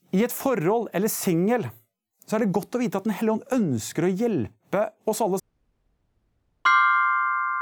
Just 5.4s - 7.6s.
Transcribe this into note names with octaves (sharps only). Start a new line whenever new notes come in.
C6 D6 F6 G6 C7